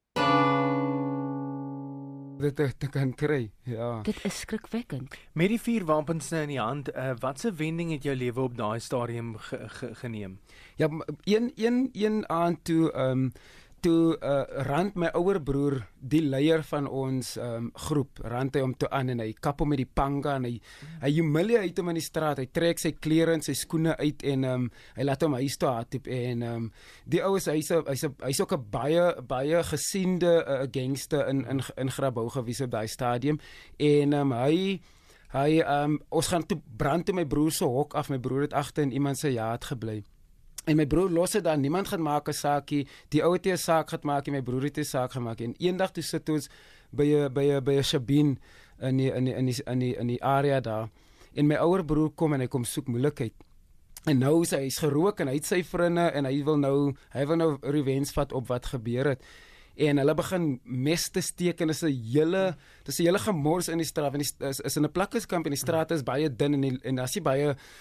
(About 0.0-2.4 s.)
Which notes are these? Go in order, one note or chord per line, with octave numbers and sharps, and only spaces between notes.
C#3 D4 B4